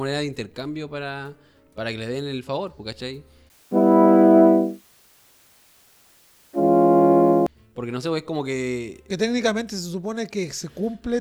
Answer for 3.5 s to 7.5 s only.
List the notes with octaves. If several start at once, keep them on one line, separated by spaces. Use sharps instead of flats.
G3 B3 E4
E3 G#3 C#4 F4